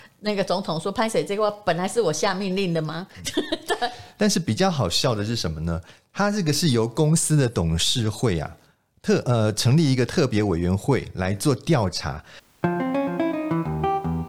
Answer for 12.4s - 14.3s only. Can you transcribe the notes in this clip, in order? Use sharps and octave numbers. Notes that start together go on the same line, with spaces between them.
F3
C4
C#4
F3
E4
D#4
E3
D#2
G4
E2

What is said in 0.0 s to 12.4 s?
那个总统说拍谁这个话本来是我下命令的吗？对。但是比较好笑的是什么呢？他这个是由公司的董事会啊。特呃，成立一个特别委员会来做调查。